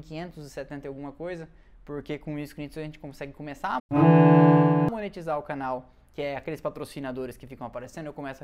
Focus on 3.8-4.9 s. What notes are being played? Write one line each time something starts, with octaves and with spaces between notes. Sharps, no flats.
D3 E3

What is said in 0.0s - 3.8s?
570 e alguma coisa, porque com mil inscritos a gente consegue começar a